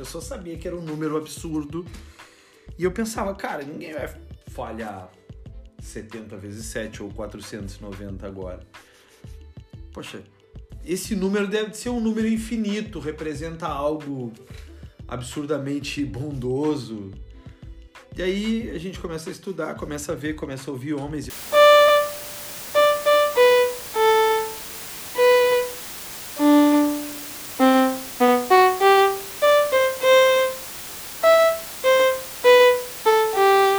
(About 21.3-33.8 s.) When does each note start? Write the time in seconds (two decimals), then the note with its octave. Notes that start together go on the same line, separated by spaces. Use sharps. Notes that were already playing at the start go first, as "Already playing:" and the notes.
21.54 D5
22.75 D5
23.06 D5
23.36 B4
23.96 A4
25.18 B4
26.38 D4
27.60 C4
28.21 B3
28.51 F#4
28.81 G4
29.42 D5
29.72 C5
30.02 C5
31.23 E5
31.84 C5
32.45 B4
33.06 A4
33.35 G4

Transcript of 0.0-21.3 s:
Eu só sabia que era um número absurdo. E eu pensava, cara, ninguém vai falhar 70 vezes 7 ou 490 agora. Poxa, esse número deve ser um número infinito, representa algo absurdamente bondoso, e aí a gente começa a estudar, começa a ver, começa a ouvir homens, e